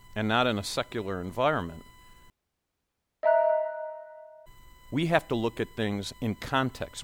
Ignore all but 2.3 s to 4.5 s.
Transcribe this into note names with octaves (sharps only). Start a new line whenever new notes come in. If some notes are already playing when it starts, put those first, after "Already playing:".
D#5 E5 A#5 F#6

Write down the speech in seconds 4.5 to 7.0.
we have to look at things in context.